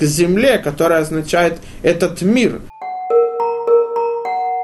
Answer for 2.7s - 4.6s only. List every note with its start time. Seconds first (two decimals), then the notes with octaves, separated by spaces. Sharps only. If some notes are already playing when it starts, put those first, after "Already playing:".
Already playing: A5
2.82 F#5
3.10 A#4
3.40 A#5
3.67 A#4
3.96 A#5
4.25 F#5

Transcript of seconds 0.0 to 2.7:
земле, которая означает этот мир,